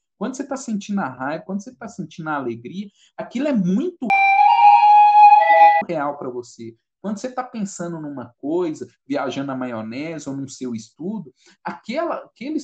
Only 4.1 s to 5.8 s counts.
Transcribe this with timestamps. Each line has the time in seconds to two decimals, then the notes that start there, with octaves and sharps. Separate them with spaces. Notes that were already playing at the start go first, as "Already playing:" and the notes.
Already playing: G5
4.36 G#5
4.47 A#5
4.59 G#5
4.70 G#5
5.39 E5
5.55 G#5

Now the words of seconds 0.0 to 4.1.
Quando você está sentindo a raiva, quando você está sentindo a alegria, aquilo é muito